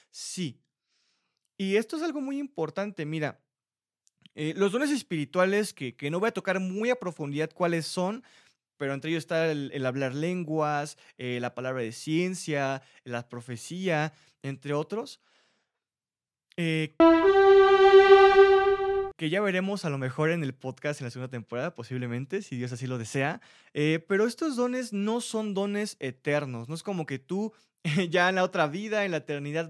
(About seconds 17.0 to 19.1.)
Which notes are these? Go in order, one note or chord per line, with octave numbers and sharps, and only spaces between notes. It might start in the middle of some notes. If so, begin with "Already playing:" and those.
Already playing: E4
G4